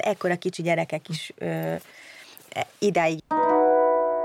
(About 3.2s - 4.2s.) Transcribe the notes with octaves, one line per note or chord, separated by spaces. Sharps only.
D#4
B4
E4
F#4